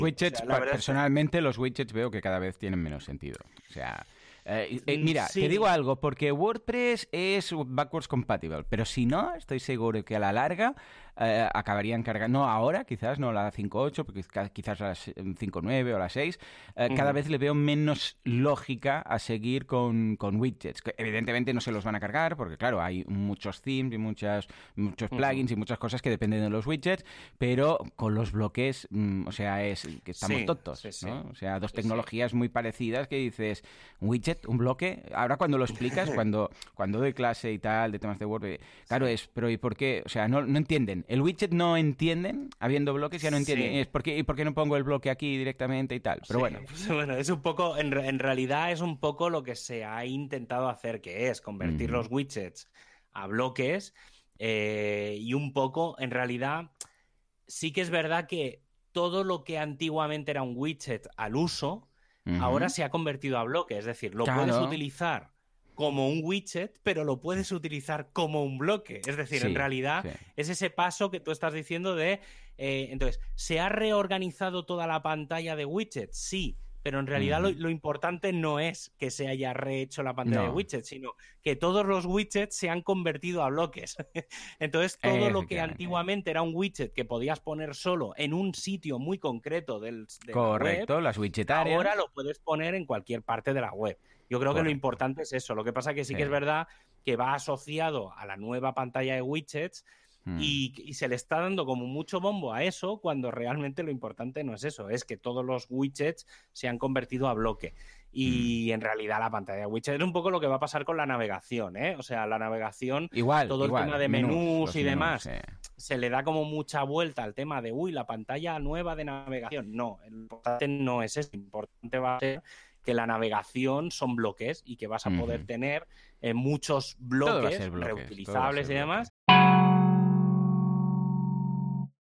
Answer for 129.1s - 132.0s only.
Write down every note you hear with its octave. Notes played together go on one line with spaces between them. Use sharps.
C#2 F#3 G#4 F#5 B5